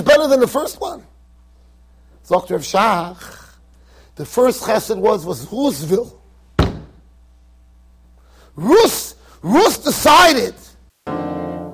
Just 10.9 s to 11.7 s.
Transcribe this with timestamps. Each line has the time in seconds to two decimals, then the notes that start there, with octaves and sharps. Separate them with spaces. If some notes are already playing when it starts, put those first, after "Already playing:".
11.07 F2 D3 D#3 A3 C4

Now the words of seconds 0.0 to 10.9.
better than the first one. Dr. of Shach, the first chesed was, was Rusville. Rus, Rus decided,